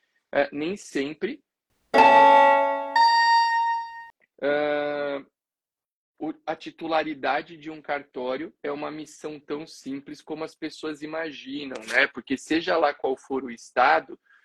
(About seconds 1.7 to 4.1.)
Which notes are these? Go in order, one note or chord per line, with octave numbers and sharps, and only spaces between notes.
C#4 E5 A5
A#5